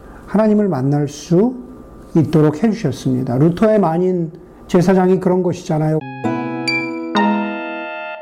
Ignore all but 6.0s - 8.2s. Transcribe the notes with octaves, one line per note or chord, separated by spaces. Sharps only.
C3 G#5
B3 E4
D7
G#3 D#5 F5 A5 A#5